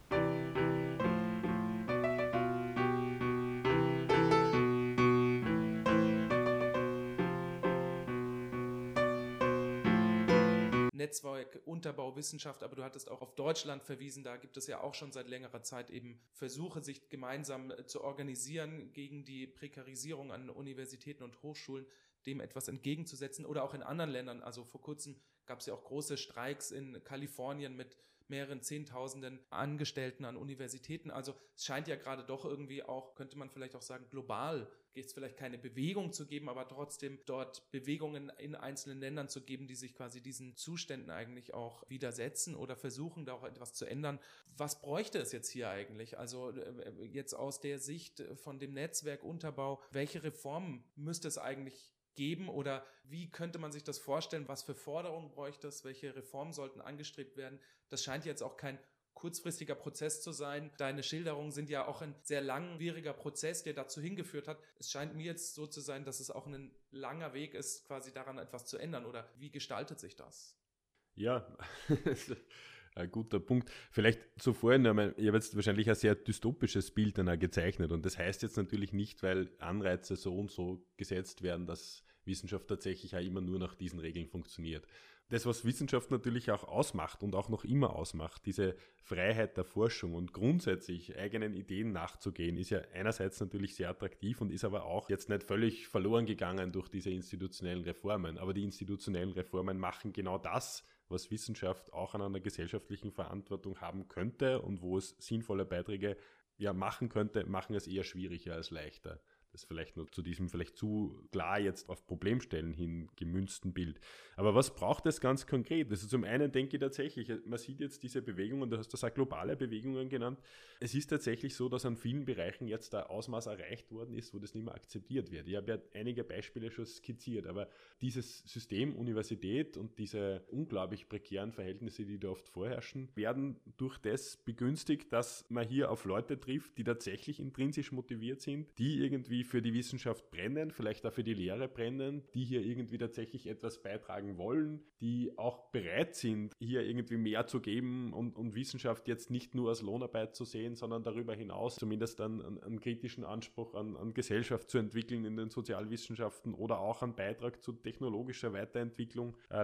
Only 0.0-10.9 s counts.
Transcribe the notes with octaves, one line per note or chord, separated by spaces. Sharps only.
C3 E3 D5
C3 E3
A2 F3 C5
A2 F3
B2 D5
E5
D5
B2 F4
B2 G4
B2
C3
E3
C3 E3 A4
A4
B2
B2
A2 E3
A2 E3 C5
B2 D5
D5
D5
B2 C5
C3 F3
C3 F3 C5
B2
B2
B2 D5
B2 C5
A2 F3
A2 F3 B4
B2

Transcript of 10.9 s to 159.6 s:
Netzwerk Unterbau Wissenschaft. Aber du hattest auch auf Deutschland verwiesen, da gibt es ja auch schon seit längerer Zeit eben Versuche, sich gemeinsam zu organisieren gegen die Prekarisierung an Universitäten und Hochschulen dem etwas entgegenzusetzen oder auch in anderen Ländern. Also vor kurzem gab es ja auch große Streiks in Kalifornien mit mehreren Zehntausenden Angestellten an Universitäten. Also es scheint ja gerade doch irgendwie auch, könnte man vielleicht auch sagen, global geht es vielleicht keine Bewegung zu geben, aber trotzdem dort Bewegungen in einzelnen Ländern zu geben, die sich quasi diesen Zuständen eigentlich auch widersetzen oder versuchen, da auch etwas zu ändern. Was bräuchte es jetzt hier eigentlich? Also äh, jetzt aus der Sicht von dem Netzwerkunterbau, welche Reformen müsste es eigentlich geben oder wie könnte man sich das vorstellen? Was für Forderungen bräuchte es? Welche Reformen sollten angestrebt werden? Das scheint jetzt auch kein kurzfristiger Prozess zu sein. Deine Schilderungen sind ja auch ein sehr langwieriger Prozess, der dazu hingeführt hat. Es scheint mir jetzt so zu sein, dass es auch ein langer Weg ist, quasi daran etwas zu ändern. Oder wie gestaltet sich das? Ja, ein guter Punkt. Vielleicht zuvor, ich habe jetzt wahrscheinlich ein sehr dystopisches Bild dann gezeichnet und das heißt jetzt natürlich nicht, weil Anreize so und so gesetzt werden, dass Wissenschaft tatsächlich auch immer nur nach diesen Regeln funktioniert. Das, was Wissenschaft natürlich auch ausmacht und auch noch immer ausmacht, diese Freiheit der Forschung und grundsätzlich eigenen Ideen nachzugehen, ist ja einerseits natürlich sehr attraktiv und ist aber auch jetzt nicht völlig verloren gegangen durch diese institutionellen Reformen. Aber die institutionellen Reformen machen genau das, was Wissenschaft auch an einer gesellschaftlichen Verantwortung haben könnte und wo es sinnvolle Beiträge ja machen könnte, machen es eher schwieriger als leichter. Das vielleicht nur zu diesem vielleicht zu klar jetzt auf Problemstellen hin gemünzten Bild. Aber was braucht es ganz konkret? Also zum einen denke ich tatsächlich, man sieht jetzt diese Bewegungen, du hast das auch globale Bewegungen genannt. Es ist tatsächlich so, dass an vielen Bereichen jetzt da Ausmaß erreicht worden ist, wo das nicht mehr akzeptiert wird. Ich habe ja einige Beispiele schon skizziert, aber dieses System Universität und diese unglaublich prekären Verhältnisse, die da oft vorherrschen, werden durch das begünstigt, dass man hier auf Leute trifft, die tatsächlich intrinsisch motiviert sind, die irgendwie für die Wissenschaft brennen, vielleicht auch für die Lehre brennen, die hier irgendwie tatsächlich etwas beitragen wollen, die auch bereit sind, hier irgendwie mehr zu geben und, und Wissenschaft jetzt nicht nur als Lohnarbeit zu sehen, sondern darüber hinaus zumindest dann einen, einen kritischen Anspruch an, an Gesellschaft zu entwickeln in den Sozialwissenschaften oder auch einen Beitrag zu technologischer Weiterentwicklung äh,